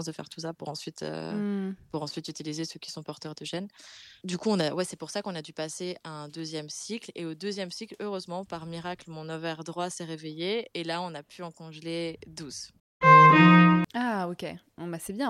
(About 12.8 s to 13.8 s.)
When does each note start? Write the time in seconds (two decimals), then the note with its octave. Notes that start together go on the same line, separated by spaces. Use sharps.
13.03 D#3 C5
13.33 F3 D#4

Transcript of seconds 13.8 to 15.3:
Ah, ok. Bon, bah, c'est bien.